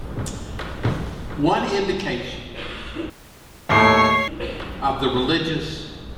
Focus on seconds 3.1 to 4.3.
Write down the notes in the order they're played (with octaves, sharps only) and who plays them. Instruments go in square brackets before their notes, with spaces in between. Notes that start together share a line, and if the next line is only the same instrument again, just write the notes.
[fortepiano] D#2 A2 A4 [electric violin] C#5 C7